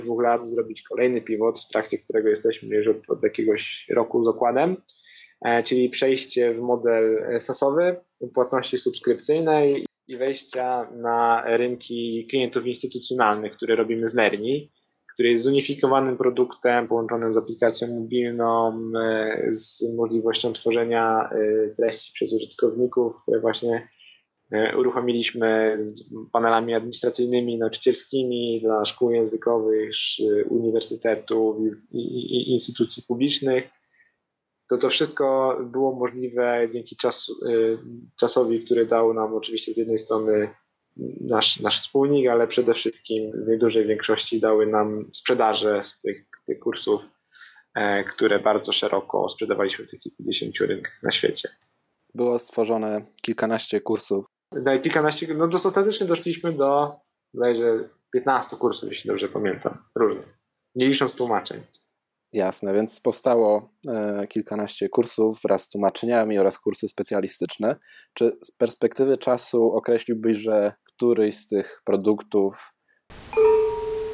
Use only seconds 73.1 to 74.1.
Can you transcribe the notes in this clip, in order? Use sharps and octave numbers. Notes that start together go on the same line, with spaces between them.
G#4 A4 A5 A#5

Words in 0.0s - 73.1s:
dwóch lat zrobić kolejny pivot, w trakcie którego jesteśmy już od, od jakiegoś roku z okładem, e, czyli przejście w model sasowy, płatności subskrypcyjnej i wejścia na rynki klientów instytucjonalnych, które robimy z Lerni który jest zunifikowanym produktem połączonym z aplikacją mobilną, e, z możliwością tworzenia e, treści przez użytkowników, które właśnie e, uruchomiliśmy z panelami administracyjnymi, nauczycielskimi dla szkół językowych, uniwersytetów i, instytucji publicznych. To to wszystko było możliwe dzięki czasu, czasowi, który dał nam oczywiście z jednej strony nasz, nasz wspólnik, ale przede wszystkim w dużej większości dały nam sprzedaże z tych, tych kursów, e, które bardzo szeroko sprzedawaliśmy w tych kilkudziesięciu rynkach na świecie. Było stworzone kilkanaście kursów. Daj, kilkanaście, no dostatecznie doszliśmy do bodajże 15 kursów, jeśli dobrze pamiętam, różnych, nie licząc tłumaczeń. Jasne, więc powstało e, kilkanaście kursów wraz z tłumaczeniami oraz kursy specjalistyczne. Czy z perspektywy czasu określiłbyś, że któryś z tych produktów